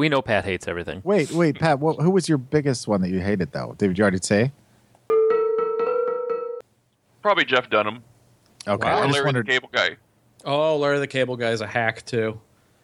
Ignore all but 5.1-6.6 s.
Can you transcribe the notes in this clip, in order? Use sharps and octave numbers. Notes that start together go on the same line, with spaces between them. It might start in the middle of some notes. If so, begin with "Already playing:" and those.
Already playing: A4
A#4
A#4
A#4
B4
A#4
A#4